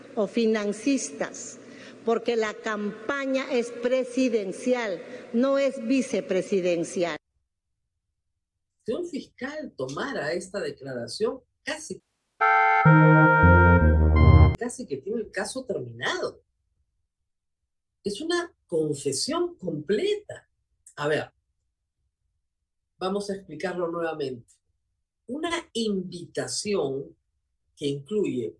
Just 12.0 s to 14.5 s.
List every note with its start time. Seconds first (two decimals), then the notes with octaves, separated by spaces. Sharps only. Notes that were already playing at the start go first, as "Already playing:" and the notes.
12.41 A4 F5 G5
12.85 D#3 A#4 C5
13.43 F2
13.81 D#2
14.16 F#2 B2 C6